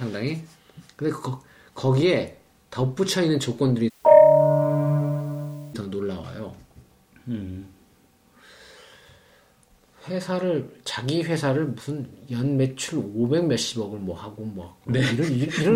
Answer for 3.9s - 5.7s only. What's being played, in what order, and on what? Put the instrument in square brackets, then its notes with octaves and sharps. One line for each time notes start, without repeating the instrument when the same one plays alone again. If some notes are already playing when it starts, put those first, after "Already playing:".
[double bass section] D3 [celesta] D5 D#5 A#5